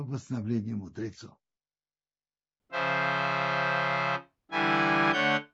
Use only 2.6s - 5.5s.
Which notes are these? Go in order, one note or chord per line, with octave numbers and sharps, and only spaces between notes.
C#3 F3 C5 E5
D3 E3 G3 E4 G#5
D3 A3 C#5 F#5 G6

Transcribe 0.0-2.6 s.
постановлению мудрецов.